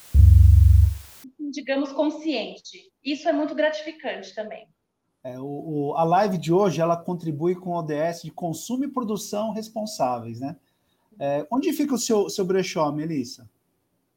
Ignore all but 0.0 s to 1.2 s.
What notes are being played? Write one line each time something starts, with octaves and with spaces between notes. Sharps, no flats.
C#2 F#2